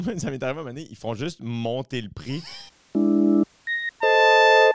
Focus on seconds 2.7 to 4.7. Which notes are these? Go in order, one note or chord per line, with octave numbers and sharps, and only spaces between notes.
G#3 D4 E4
A#6
A4 C5 D#5 A5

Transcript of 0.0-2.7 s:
ça m'est arrivé à un moment donné, ils font juste monter le prix.